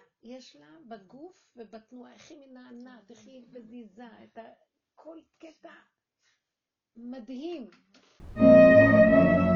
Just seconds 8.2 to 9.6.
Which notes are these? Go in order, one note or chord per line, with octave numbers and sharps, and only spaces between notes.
A#2 F3 G#3 C4 D#5
A2 F3 A#3 C#4
F#2 D3 F3 A#3 C#4 E5